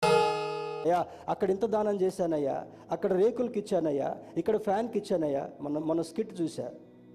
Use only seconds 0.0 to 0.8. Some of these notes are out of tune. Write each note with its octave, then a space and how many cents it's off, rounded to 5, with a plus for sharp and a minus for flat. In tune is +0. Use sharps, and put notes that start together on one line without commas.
D#3 -5 G#4 +30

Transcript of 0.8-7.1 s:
అయ్యా అక్కడ ఇంత దానం చేశానయ్యా అక్కడ రేకులకి ఇచ్చానయ్యా ఇక్కడ ఫ్యాన్కి ఇచ్చానయ్యా. మన మన స్కిట్ చూసా